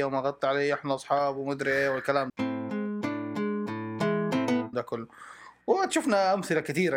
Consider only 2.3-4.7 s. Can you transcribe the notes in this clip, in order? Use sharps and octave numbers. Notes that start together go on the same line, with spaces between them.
A2 C4
G#3
A2 D4
G#3
A2
E3 G#3
A2 C4
B3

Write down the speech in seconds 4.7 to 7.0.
ده كله. وشفنا أمثلة كثيرة